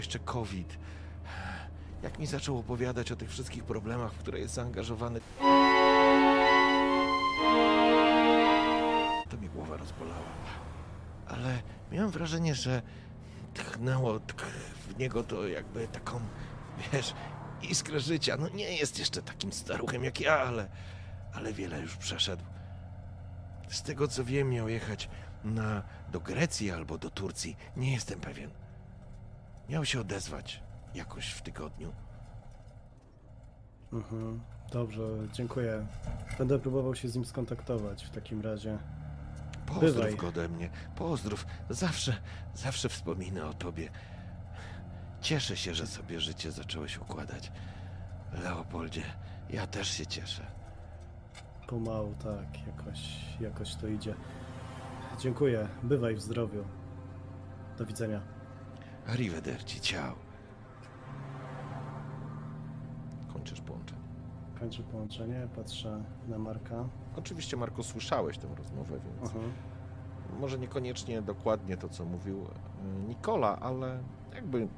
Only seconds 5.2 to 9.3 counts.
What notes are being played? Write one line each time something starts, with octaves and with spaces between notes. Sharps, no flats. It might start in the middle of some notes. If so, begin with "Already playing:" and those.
C#4 F#4 A4 B5
B5
C6
A#3 D#4 G#4
B5
A#5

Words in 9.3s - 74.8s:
to mi głowa rozbolała. Ale miałem wrażenie, że tchnęło tch w niego to jakby taką, wiesz, iskrę życia. No nie jest jeszcze takim staruchem jak ja, ale, ale wiele już przeszedł. Z tego co wiem, miał jechać na, do Grecji albo do Turcji. Nie jestem pewien. Miał się odezwać jakoś w tygodniu. Mhm. Dobrze, dziękuję. Będę próbował się z nim skontaktować w takim razie. Pozdrów Bywaj. go ode mnie. Pozdrów. Zawsze, zawsze wspominę o tobie. Cieszę się, że sobie życie zacząłeś układać. Leopoldzie, ja też się cieszę. Pomału, tak, jakoś, jakoś to idzie. Dziękuję. Bywaj w zdrowiu. Do widzenia. Arrivederci, ciao. Kończysz połączenie. Kończę połączenie, patrzę na Marka. Oczywiście, Marko, słyszałeś tę rozmowę, więc może niekoniecznie dokładnie to, co mówił y, Nikola, ale jakby